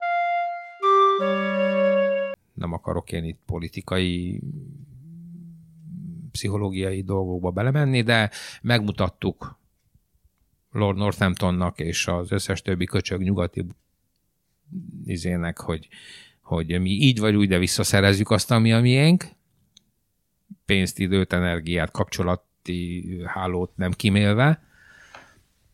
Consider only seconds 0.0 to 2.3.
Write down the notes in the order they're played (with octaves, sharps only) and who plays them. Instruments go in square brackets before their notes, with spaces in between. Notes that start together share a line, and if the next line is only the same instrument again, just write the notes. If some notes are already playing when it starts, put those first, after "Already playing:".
[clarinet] F5
[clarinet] G4 [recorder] D6
[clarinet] G3 [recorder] C#5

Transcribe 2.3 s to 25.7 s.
Nem akarok én itt politikai pszichológiai dolgokba belemenni, de megmutattuk Lord Northamptonnak és az összes többi köcsög nyugati izének, hogy hogy mi így vagy úgy, de visszaszerezzük azt, ami a miénk, pénzt, időt, energiát, kapcsolati hálót nem kimélve,